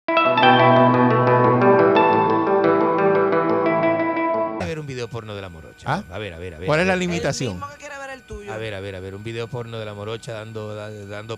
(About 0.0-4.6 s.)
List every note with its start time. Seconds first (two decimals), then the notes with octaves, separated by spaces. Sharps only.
0.08 E4
0.17 E5
0.26 B2
0.38 A5
0.42 B2 G5
0.59 E4
0.76 B2
0.94 B2
1.11 A3
1.27 B2
1.44 A2
1.62 G3
1.79 E3
1.95 A2 A5
2.13 A2
2.30 A2
2.47 G3
2.64 E3
2.81 A2
2.98 G3
3.15 E3
3.32 E3
3.50 A2
3.66 E4
3.83 E4
4.00 E4
4.17 E4
4.34 A2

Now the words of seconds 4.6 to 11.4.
quiere ver un video porno de la morocha? ¿Ah? A ver, a ver, a ver. ¿Cuál a es la ver. limitación? A ver, a ver, a ver, un video porno de la morocha dando, da- dando